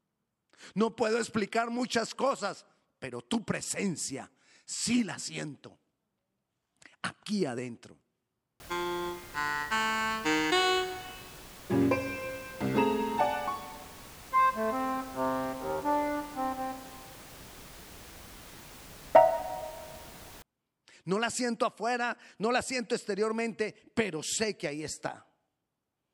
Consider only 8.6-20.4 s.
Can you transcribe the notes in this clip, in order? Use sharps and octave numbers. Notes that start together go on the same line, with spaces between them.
F3
D3
A3
D#3
F#4
F#2 A#2 C#3 G3
C5 D7
C2
A3 C4 G#4 A#5 E7
D5 F#5 G#5 A5
C#6
C5
A3
C4
C3
D#2
D4
C4
C4
D#5 E5 F#5 A#5